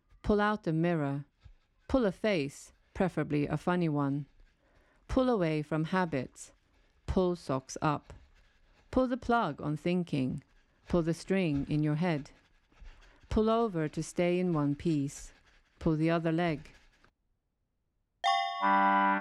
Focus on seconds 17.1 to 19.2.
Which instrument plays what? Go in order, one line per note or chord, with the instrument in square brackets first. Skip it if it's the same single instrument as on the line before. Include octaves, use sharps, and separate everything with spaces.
[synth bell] F5 G5 C#6
[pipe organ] G3 D4 [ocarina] B5